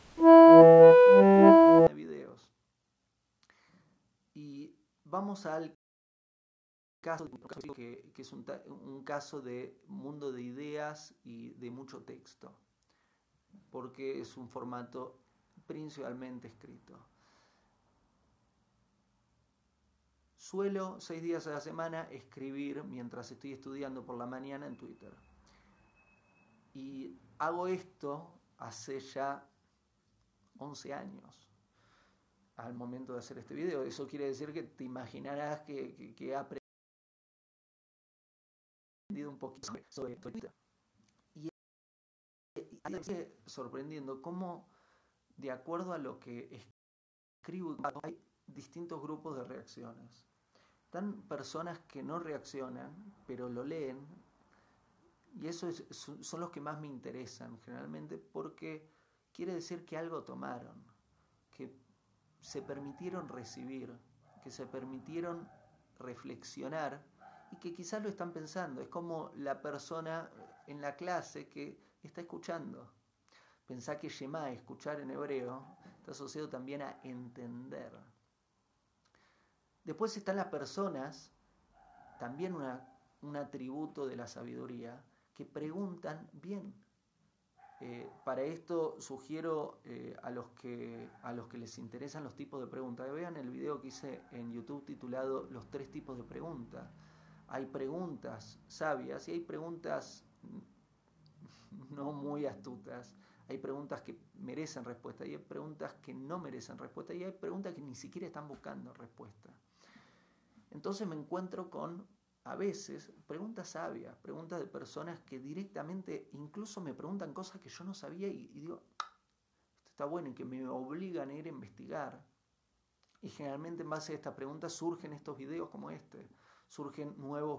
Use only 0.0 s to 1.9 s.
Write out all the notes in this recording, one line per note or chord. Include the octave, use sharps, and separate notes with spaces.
E4
E3
B4
G3
E4
E3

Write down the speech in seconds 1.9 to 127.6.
de videos. Y vamos al caso que, es un, caso de mundo de ideas y de mucho texto, porque es un formato principalmente escrito. Suelo seis días a la semana escribir mientras estoy estudiando por la mañana en Twitter. Y hago esto hace ya 11 años al momento de hacer este video. Eso quiere decir que te imaginarás que, he aprendido un poquito sobre Twitter. Es sorprendiendo cómo, de acuerdo a lo que escribo, hay distintos grupos de reacciones. Están personas que no reaccionan, pero lo leen, y eso son los que más me interesan generalmente porque quiere decir que algo tomaron, que se permitieron recibir, que se permitieron reflexionar y que quizás lo están pensando. Es como la persona en la clase que está escuchando. Pensá que Shema, escuchar en hebreo, está asociado también a entender. Después están las personas, también un atributo de la sabiduría, que preguntan bien. Eh, para esto sugiero eh, a, los que, a los que les interesan los tipos de preguntas, vean el video que hice en YouTube titulado Los tres tipos de preguntas. Hay preguntas sabias y hay preguntas no muy astutas. Hay preguntas que merecen respuesta y hay preguntas que no merecen respuesta y hay preguntas que ni siquiera están buscando respuesta. Entonces me encuentro con, a veces, preguntas sabias, preguntas de personas que directamente incluso me preguntan cosas que yo no sabía y, digo, esto está bueno y que me obligan a ir a investigar. Y generalmente en base a esta pregunta surgen estos videos como este. Surgen nuevos